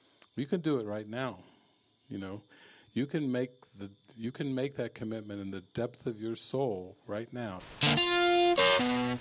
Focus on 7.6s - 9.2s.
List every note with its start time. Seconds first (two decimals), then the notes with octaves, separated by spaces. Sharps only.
7.83 D3 A#3
7.97 F4
8.58 A#4 C#5
8.79 B2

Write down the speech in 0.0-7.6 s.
you can do it right now. You know, you can make the you can make that commitment in the depth of your soul right now.